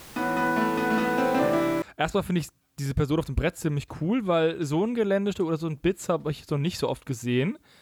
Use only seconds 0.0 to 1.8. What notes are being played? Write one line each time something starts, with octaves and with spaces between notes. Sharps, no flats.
A2 E3 B3
B3
A3
B3
A3
B3
C4
C4
C3 E3 D4
E4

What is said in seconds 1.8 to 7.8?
Erstmal finde ich diese Person auf dem Brett ziemlich cool, weil so ein Geländestück oder so ein Bits habe ich noch nicht so oft gesehen.